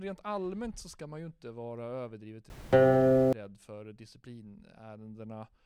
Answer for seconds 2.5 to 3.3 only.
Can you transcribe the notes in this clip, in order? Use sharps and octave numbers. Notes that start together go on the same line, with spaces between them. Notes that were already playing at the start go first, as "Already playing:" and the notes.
C3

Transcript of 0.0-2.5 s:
rent allmänt så ska man ju inte vara överdrivet